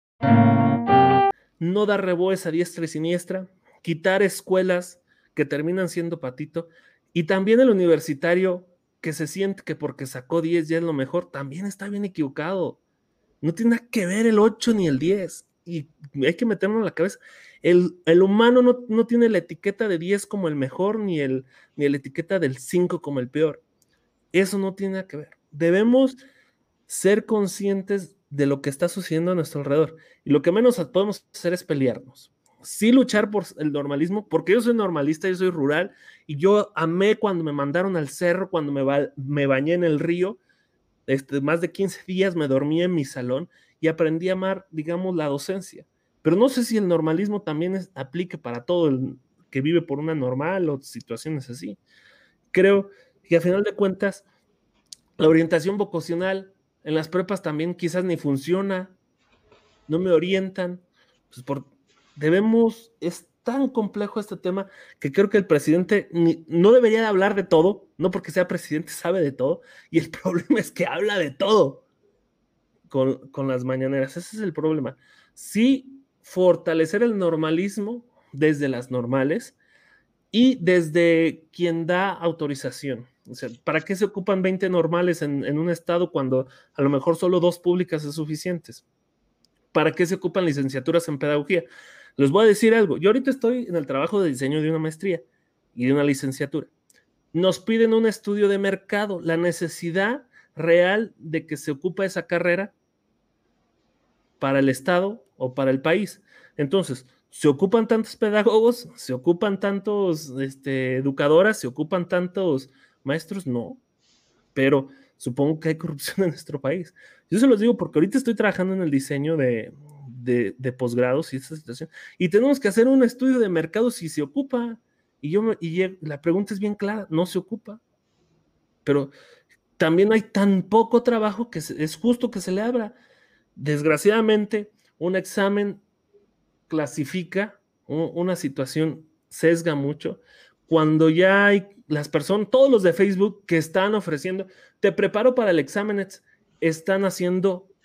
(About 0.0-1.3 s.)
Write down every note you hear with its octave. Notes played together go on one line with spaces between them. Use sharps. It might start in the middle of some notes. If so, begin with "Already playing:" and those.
A2 C#3 A#3
F#2 C3 G4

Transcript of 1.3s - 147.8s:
no dar reboes a diestra y siniestra, quitar escuelas que terminan siendo patito y también el universitario que se siente que porque sacó 10 ya es lo mejor, también está bien equivocado no tiene nada que ver el 8 ni el 10. Y hay que meternos en la cabeza. El, humano no, tiene la etiqueta de 10 como el mejor, ni, el, ni la etiqueta del 5 como el peor. Eso no tiene nada que ver. Debemos ser conscientes de lo que está sucediendo a nuestro alrededor. Y lo que menos podemos hacer es pelearnos. Sí luchar por el normalismo, porque yo soy normalista, yo soy rural, y yo amé cuando me mandaron al cerro, cuando me, bañé en el río, este, más de 15 días me dormí en mi salón y aprendí a amar, digamos, la docencia. Pero no sé si el normalismo también aplique para todo el que vive por una normal o situaciones así. Creo que a final de cuentas, la orientación vocacional en las prepas también quizás ni funciona, no me orientan. Pues por, debemos, tan complejo este tema que creo que el presidente no debería de hablar de todo, no porque sea presidente sabe de todo, y el problema es que habla de todo con, con las mañaneras. Ese es el problema. Sí, fortalecer el normalismo desde las normales y desde quien da autorización. O sea, ¿para qué se ocupan 20 normales en, en, un estado cuando a lo mejor solo dos públicas es suficientes? ¿Para qué se ocupan licenciaturas en pedagogía? Les voy a decir algo. Yo ahorita estoy en el trabajo de diseño de una maestría y de una licenciatura. Nos piden un estudio de mercado, la necesidad real de que se ocupa esa carrera para el Estado o para el país. Entonces, ¿se ocupan tantos pedagogos? ¿Se ocupan tantos este, educadoras? ¿Se ocupan tantos maestros? No. Pero supongo que hay corrupción en nuestro país. Yo se los digo porque ahorita estoy trabajando en el diseño de, de, posgrados y esta situación. Y tenemos que hacer un estudio de mercado si se ocupa. Y yo y la pregunta es bien clara, no se ocupa. Pero también hay tan poco trabajo que es justo que se le abra. Desgraciadamente, un examen clasifica una situación, sesga mucho, cuando ya hay las personas, todos los de Facebook que están ofreciendo, te preparo para el examen, están haciendo